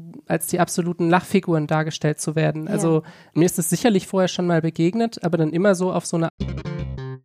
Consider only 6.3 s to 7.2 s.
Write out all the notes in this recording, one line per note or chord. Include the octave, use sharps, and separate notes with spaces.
C2 G3
F3
C3 D#3
D3 F3
C2
C3